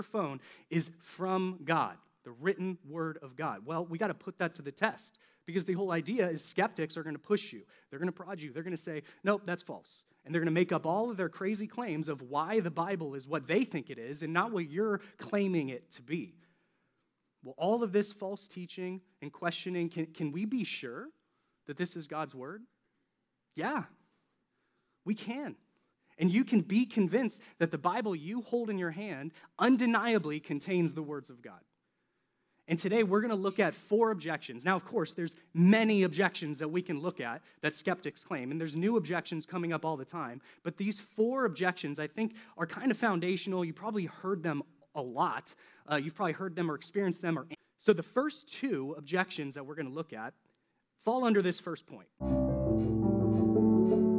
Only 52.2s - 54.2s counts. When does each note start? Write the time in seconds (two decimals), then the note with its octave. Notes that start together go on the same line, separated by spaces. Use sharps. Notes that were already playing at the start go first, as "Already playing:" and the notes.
Already playing: C2 C3
52.30 C3 D5
52.48 C3 C5
52.66 A2
52.84 A2
53.02 G3
53.20 A2
53.38 A2
53.55 A3
53.74 F#3
53.91 A3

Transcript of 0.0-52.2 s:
phone is from God, the written word of God. Well, we got to put that to the test because the whole idea is skeptics are going to push you. They're going to prod you. They're going to say, nope, that's false. And they're going to make up all of their crazy claims of why the Bible is what they think it is and not what you're claiming it to be. Well, all of this false teaching and questioning, can, can we be sure that this is God's word? Yeah, we can. And you can be convinced that the Bible you hold in your hand undeniably contains the words of God. And today we're going to look at four objections. Now, of course, there's many objections that we can look at that skeptics claim, and there's new objections coming up all the time. But these four objections, I think, are kind of foundational. You probably heard them a lot. Uh, you've probably heard them or experienced them. Or... So the first two objections that we're going to look at fall under this first point.